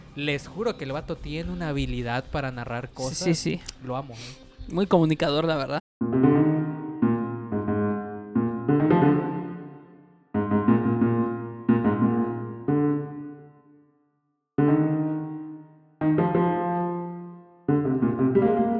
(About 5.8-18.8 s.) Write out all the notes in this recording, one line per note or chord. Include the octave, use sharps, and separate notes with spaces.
A#2
C3
D3
D#3
A#2
G#2
G#2
A#2
D3
D#3
F3
D3
G#2
G#2
A#2
A#2
A#2
A#2
G#2
A#2
D3
D3
D#3
D#3
F3
F3
D3
C3
A#2
C3
G3
A#3
G#3
A#3